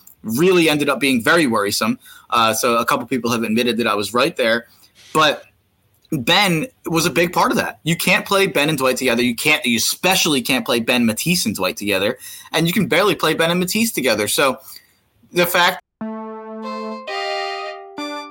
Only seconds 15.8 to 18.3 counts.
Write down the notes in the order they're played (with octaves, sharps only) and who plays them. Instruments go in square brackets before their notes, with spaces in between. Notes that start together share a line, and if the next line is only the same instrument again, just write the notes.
[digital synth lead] A3
[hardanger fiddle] C5
[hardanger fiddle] G4 F5 [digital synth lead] D#5
[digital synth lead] D4 [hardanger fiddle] D6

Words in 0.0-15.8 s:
really ended up being very worrisome. Uh, so a couple people have admitted that I was right there, but Ben was a big part of that. You can't play Ben and Dwight together. You can't. You especially can't play Ben Matisse and Dwight together, and you can barely play Ben and Matisse together. So the fact